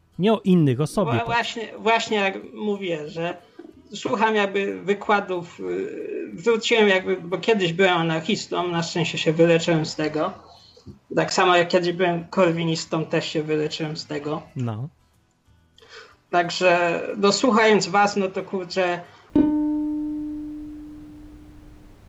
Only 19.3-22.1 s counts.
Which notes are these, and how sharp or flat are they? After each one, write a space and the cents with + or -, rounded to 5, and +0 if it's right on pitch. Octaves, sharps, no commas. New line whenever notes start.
D4 +40